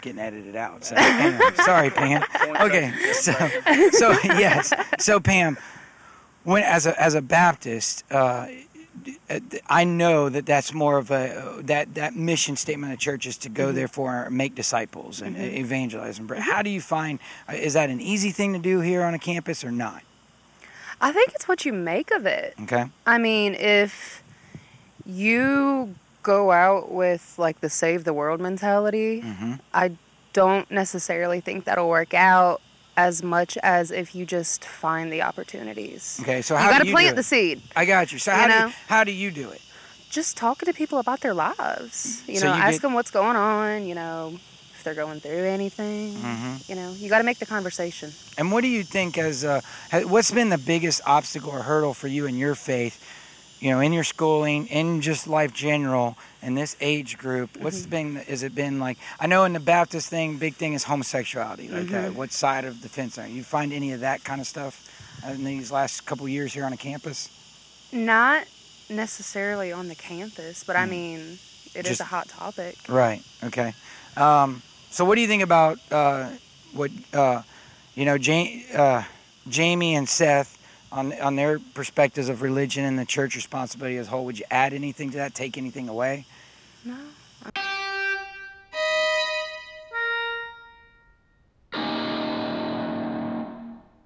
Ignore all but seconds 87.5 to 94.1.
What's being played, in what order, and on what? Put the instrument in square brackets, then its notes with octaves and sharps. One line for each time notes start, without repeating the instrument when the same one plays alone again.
[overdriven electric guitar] G4
[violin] D#5 B5
[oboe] A#4
[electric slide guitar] A#3 C#4 D#4 G4 A#4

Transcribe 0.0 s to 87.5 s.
getting edited out. So anyway, sorry, Pam. Okay, so so yes, so Pam, when as a as a Baptist, uh, I know that that's more of a that that mission statement of the church is to go Mhm. therefore and make disciples and Mhm. evangelize. And how do you find? uh, Is that an easy thing to do here on a campus or not? I think it's what you make of it. Okay. I mean, if you go out with like the save the world mentality, Mm-hmm. I don't necessarily think that'll work out as much as if you just find the opportunities. Okay. So how you got do to you plant the seed. I got you. So You how do you, how do you do it? Just talking to people about their lives. You So know, you ask get- them what's going on. You know, if they're going through anything. Mhm. You know, you got to make the conversation. And what do you think as uh, what's been the biggest obstacle or hurdle for you in your faith? You know, in your schooling, in just life general, in this age group, what's Mm-hmm. been? Has it been like? I know in the Baptist thing, big thing is homosexuality, like that. Mhm. What side of the fence are you? You find any of that kind of stuff in these last couple years here on a campus? Not necessarily on the campus, but I mean, it is Just- a hot topic. Right. Okay. Um, so, what do you think about uh, what uh, you know, uh, Jamie and Seth on on their perspectives of religion and the church responsibility as a whole? Would you add anything to that? Take anything away? No, I